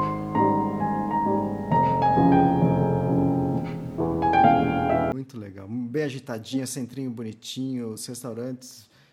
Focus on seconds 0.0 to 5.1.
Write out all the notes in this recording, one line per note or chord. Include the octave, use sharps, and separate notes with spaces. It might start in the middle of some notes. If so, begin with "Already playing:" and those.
Already playing: G#1 C6
G#2 G3 A#5
G#1 G#5
A#5
G#2 G3
F1 A#5
G#5
E2 C#3 F3
G5
F1
E2 C#3 F3
E1
E2 E3
G#5
G5
E1 F5
E3 E5